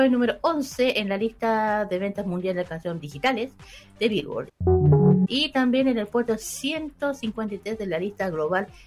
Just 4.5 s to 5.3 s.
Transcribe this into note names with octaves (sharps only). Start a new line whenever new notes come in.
F2
F#4
D3
G#4
F#3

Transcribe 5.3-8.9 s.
Y también en el puesto 153 de la lista global